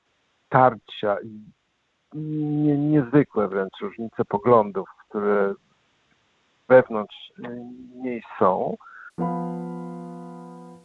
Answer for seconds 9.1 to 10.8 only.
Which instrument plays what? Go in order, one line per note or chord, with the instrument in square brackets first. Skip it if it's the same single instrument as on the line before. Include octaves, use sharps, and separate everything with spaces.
[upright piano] F3 B3 F5 B5